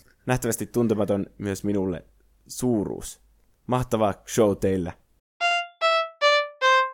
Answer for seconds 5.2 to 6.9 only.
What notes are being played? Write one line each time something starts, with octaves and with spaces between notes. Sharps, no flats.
F5
E5
D5
C5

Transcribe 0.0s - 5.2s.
Nähtävästi tuntematon myös minulle suuruus. Mahtava show teillä.